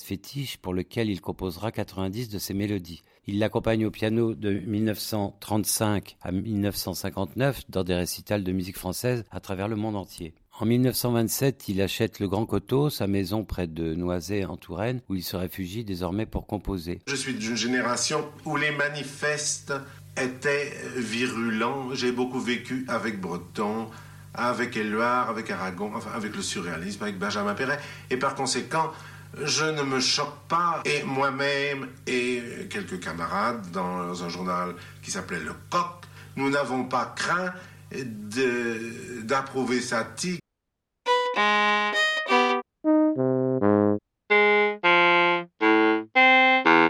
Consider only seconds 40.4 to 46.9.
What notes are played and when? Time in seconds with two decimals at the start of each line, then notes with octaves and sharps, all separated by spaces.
41.06 B4
41.35 G#3
41.94 D#5
42.27 B3 G4
42.85 D#4
43.17 C3
43.61 G#2
44.30 G#3
44.84 F3
45.62 A2
46.16 C4
46.65 E2